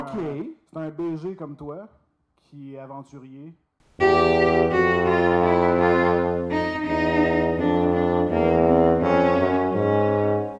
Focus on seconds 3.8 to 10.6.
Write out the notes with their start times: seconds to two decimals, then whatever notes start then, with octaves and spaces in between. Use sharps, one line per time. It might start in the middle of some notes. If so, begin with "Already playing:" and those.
4.00 E2 G4
4.72 F2 F#4
5.08 F4
5.44 E4
5.79 F4
6.51 D#4
6.87 E2 D#4
7.59 F2 D4
7.94 D4
8.30 E2 A#3
8.66 C4
9.02 F2 C#4
9.38 F#2
9.74 G#2 C#4